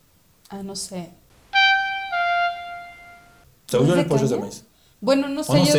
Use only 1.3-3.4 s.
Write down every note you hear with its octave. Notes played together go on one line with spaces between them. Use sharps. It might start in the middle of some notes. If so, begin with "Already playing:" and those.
G5
F5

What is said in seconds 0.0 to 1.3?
Ah, no sé.